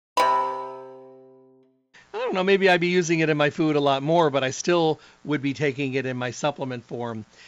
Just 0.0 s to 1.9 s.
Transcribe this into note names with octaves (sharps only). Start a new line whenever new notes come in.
C3 B5